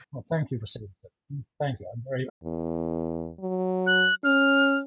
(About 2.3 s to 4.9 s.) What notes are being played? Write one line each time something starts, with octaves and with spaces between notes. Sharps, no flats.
E2
F#3
F#6
C#4 F6